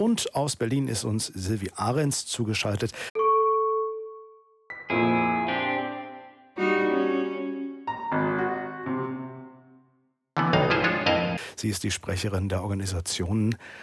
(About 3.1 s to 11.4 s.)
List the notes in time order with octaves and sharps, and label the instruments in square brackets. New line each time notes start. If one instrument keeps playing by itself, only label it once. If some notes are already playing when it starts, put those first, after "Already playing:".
[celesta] A4 C#6
[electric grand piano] B6
[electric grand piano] F2 A#2 [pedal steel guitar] E4 G#4
[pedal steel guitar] C4 D4 G4
[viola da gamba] G3 D#4 F#4
C#4
[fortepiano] A#5
G#1
F#4
C3
[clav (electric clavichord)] D3 E3 B3
B1 G2 D#3 D#4 F5
F3 E4 G#4 C5 A5
G#3 D4 F4 C#5
F2 E4 A#4 C5 D#5 F5